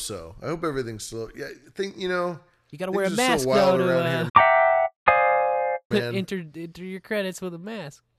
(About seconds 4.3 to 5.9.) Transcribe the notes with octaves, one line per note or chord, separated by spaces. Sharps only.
E5 F#5 G5 A#5 D6
C5 D5 F5 G#5 D#6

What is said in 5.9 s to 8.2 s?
here, man. enter enter your credits with a mask.